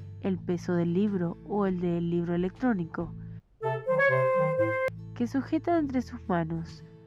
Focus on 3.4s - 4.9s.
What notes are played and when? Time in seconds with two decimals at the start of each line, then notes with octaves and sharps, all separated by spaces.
3.63 C3 A4
3.87 D#3 F#3 C5
3.99 C#5
4.10 C3 C5
4.35 D#3 F#3
4.57 A2 C5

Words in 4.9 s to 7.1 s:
que sujeta entre sus manos